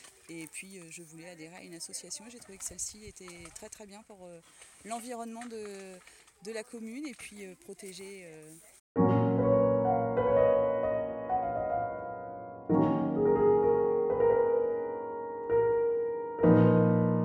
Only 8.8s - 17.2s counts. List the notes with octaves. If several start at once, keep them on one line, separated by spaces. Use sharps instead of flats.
A#2 F#3 C#4 A#4
B4
C#5
F#5
F5
B4
C#5
D#5
D#5
F#5
F5
D#5
F5
D#3 F#3 A#3 C#4 A#4
G#4
A#4
G#4
A#4
B4
A#4
B4
A#4
A#4
A#2 F3 A#3 D#4 B4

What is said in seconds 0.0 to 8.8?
Et puis euh, je voulais adhérer à une association. J'ai trouvé que celle-ci était très très bien pour euh, l'environnement de, de la commune et puis euh, protéger, euh,